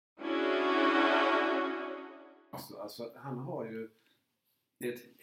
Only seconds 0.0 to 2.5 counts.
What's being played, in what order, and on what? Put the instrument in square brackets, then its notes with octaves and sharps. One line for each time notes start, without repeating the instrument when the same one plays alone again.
[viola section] C#4 D4 E4 F#4 G#4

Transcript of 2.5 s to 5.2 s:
också. Alltså, han har ju ett